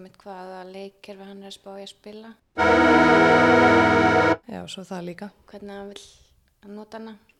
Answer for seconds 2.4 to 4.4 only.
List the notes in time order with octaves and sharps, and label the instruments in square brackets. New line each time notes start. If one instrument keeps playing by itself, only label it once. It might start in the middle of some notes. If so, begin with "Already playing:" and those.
[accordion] E2 G#2 B3 E4 A#4 F#5